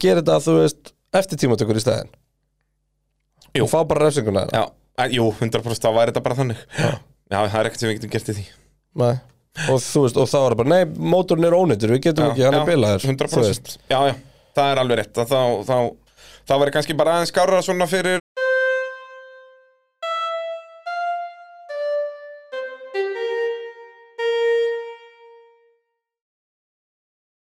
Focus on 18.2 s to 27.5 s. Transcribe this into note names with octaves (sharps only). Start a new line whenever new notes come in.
C5
E5
F5
D5
C5
G4
A#4
A#4